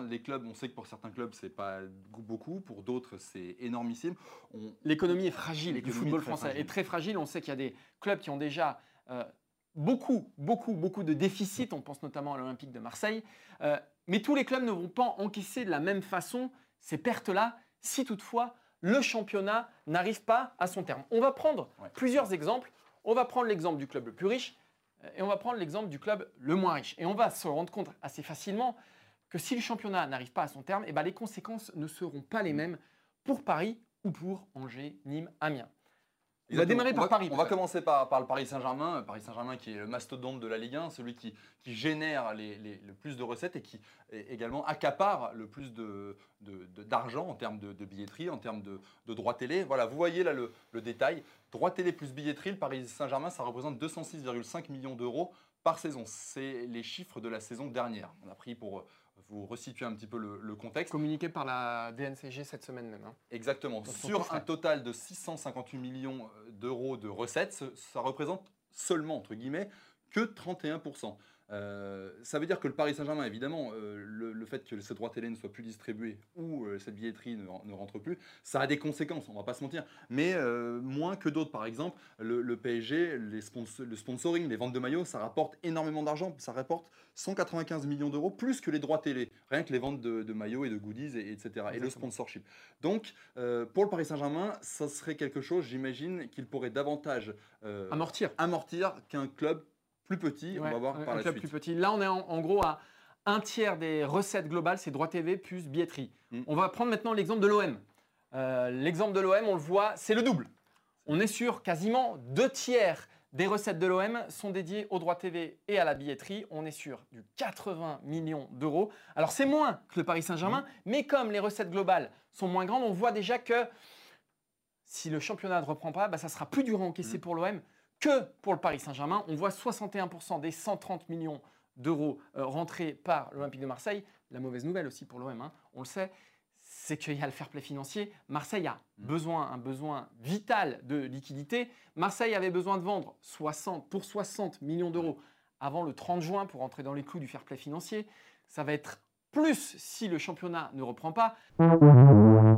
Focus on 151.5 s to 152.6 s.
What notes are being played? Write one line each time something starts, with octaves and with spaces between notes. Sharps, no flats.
E3
D3
B2
C#3
G#2
A2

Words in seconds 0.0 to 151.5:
Les clubs, on sait que pour certains clubs, c'est pas beaucoup, pour d'autres, c'est énormissime. On, L'économie est fragile du L'économie football français. fragile. est très fragile. On sait qu'il y a des clubs qui ont déjà euh, beaucoup, beaucoup, beaucoup de déficits. On pense notamment à l'Olympique de Marseille. Euh, mais tous les clubs ne vont pas encaisser de la même façon ces pertes-là, si toutefois le championnat n'arrive pas à son terme. On va prendre Ouais. plusieurs exemples. On va prendre l'exemple du club le plus riche euh, et on va prendre l'exemple du club le moins riche. Et on va se rendre compte assez facilement que si le championnat n'arrive pas à son terme, eh ben, les conséquences ne seront pas les mêmes pour Paris ou pour Angers, Nîmes, Amiens. On va démarrer par Paris. On va commencer par, par le Paris Saint-Germain. Paris Saint-Germain qui est le mastodonte de la Ligue 1, celui qui, qui génère les, le plus de recettes et qui également accapare le plus d'argent de, en termes de, billetterie, en termes de, droits télé. Voilà, vous voyez là le, le détail. Droits télé plus billetterie, le Paris Saint-Germain, ça représente 206,5 millions d'euros par saison. C'est les chiffres de la saison dernière. On a pris pour vous resituer un petit peu le, contexte. Communiqué par la DNCG cette semaine même. Hein. Exactement. Sur un total de 658 millions euh, d'euros de recettes, ça représente seulement, entre guillemets, que 31%. Euh, ça veut dire que le Paris Saint-Germain, évidemment, euh, le, fait que ces droits télé ne soient plus distribués ou euh, cette billetterie ne, rentre plus, ça a des conséquences, on va pas se mentir. Mais moins que d'autres, par exemple, le, PSG, les le sponsoring, les ventes de maillots, ça rapporte énormément d'argent. Ça rapporte 195 millions d'euros, plus que les droits télé, rien que les ventes de, maillots et de goodies, et, etc. Et le sponsorship. Donc, pour le Paris Saint-Germain, ça serait quelque chose, j'imagine, qu'il pourrait davantage amortir, amortir qu'un club plus petit, on va voir par la suite. Plus petit. Là, on est en, gros à un tiers des recettes globales, c'est droit TV plus billetterie. Mm. On va prendre maintenant l'exemple de l'OM. Euh, l'exemple de l'OM, on le voit, c'est le double. On est sur quasiment deux tiers des recettes de l'OM sont dédiées au droit TV et à la billetterie. On est sur du 80 millions d'euros. Alors c'est moins que le Paris Saint-Germain, mm. mais comme les recettes globales sont moins grandes, on voit déjà que si le championnat ne reprend pas, bah, ça sera plus dur à encaisser mm. pour l'OM que pour le Paris Saint-Germain. On voit 61% des 130 millions d'euros euh, rentrés par l'Olympique de Marseille. La mauvaise nouvelle aussi pour l'OM, hein, on le sait, c'est qu'il y a le fair play financier. Marseille a mm. besoin, un besoin vital de liquidité. Marseille avait besoin de vendre 60, pour 60 millions d'euros avant le 30 juin pour entrer dans les clous du fair play financier. Ça va être plus si le championnat ne reprend pas.